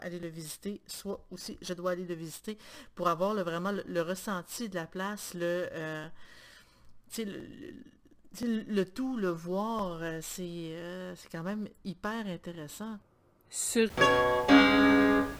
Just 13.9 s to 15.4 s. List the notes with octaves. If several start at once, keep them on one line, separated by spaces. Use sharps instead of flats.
B2 C#5
G2 G#3 C#4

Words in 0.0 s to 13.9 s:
aller le visiter, soit aussi je dois aller le visiter pour avoir le, vraiment le, ressenti de la place, le, euh, le, tout, le voir, euh, euh, c'est quand même hyper intéressant. Sur,